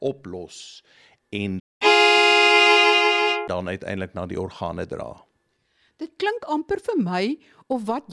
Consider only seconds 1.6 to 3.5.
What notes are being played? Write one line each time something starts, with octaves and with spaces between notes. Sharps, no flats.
F4 G#4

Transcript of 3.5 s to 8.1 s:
dan uiteindelik na die organe dra. Dit klink amper vir my of wat